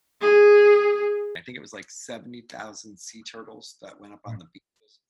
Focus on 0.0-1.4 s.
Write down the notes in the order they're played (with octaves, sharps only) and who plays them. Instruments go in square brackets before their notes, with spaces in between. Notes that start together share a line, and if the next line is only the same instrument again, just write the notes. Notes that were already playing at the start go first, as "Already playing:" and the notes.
[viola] G#4